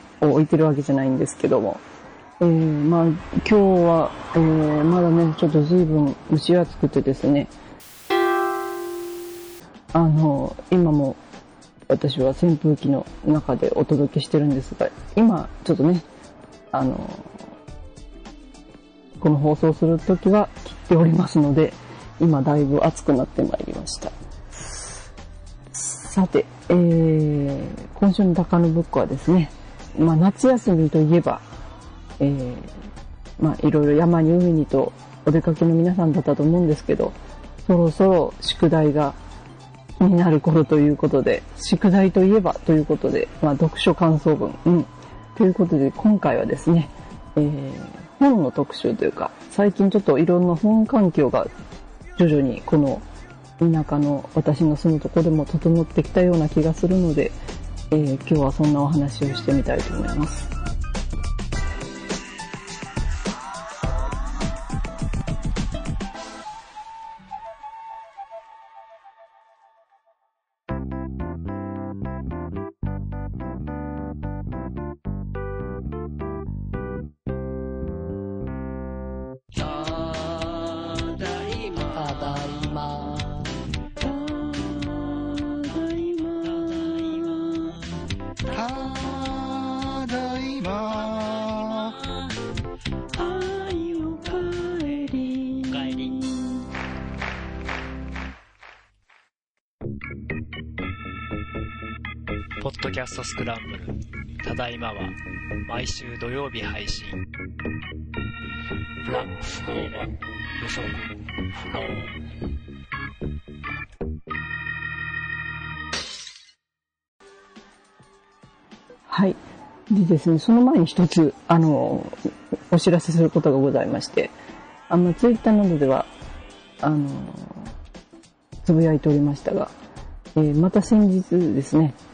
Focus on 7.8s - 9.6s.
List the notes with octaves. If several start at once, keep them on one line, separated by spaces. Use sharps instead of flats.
F4 G4 E5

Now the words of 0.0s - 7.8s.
置いてるわけじゃないんですけども、えー、まあ今日は、えー、まだね、ちょっと随分蒸し暑くてですね、